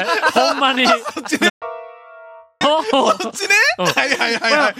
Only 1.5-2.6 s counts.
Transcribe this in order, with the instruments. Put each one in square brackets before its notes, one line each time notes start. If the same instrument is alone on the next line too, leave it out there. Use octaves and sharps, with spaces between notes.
[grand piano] A#4 B4 E5 F5 C#6 D6